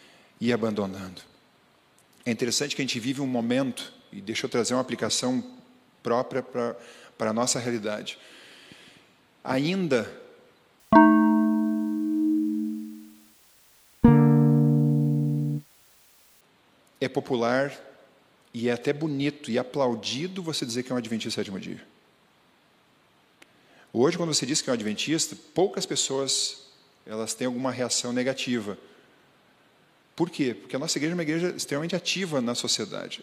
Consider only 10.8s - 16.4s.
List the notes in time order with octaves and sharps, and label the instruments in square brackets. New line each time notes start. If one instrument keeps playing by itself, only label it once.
[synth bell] A3 D#4
[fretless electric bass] D3 A#3